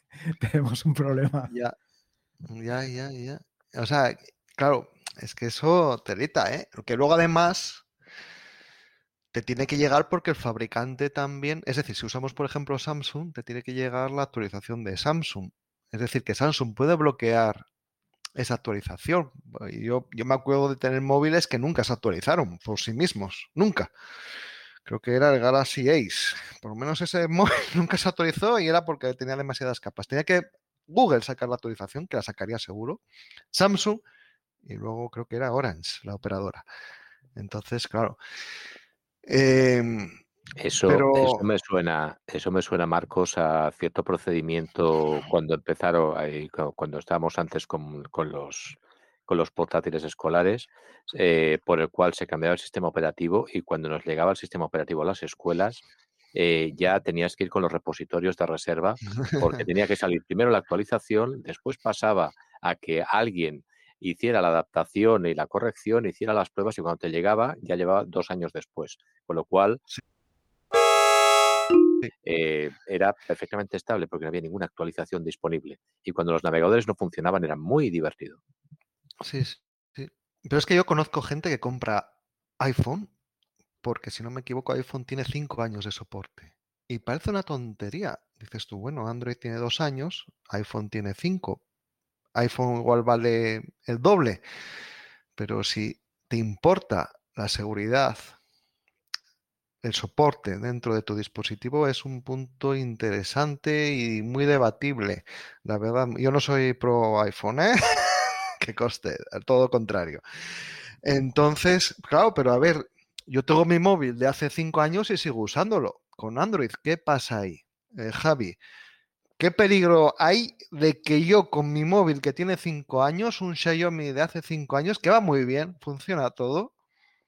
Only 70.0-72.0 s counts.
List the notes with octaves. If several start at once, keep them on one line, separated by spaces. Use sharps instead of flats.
G#4 A#4 C#5 E5
D#4 F4